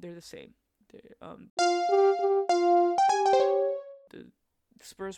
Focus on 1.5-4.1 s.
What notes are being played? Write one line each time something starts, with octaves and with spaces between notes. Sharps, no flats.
F4 F5
G4
G4
F4 F5
G5
G4 G#5
G5
C5
C#5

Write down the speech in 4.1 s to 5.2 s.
the Spurs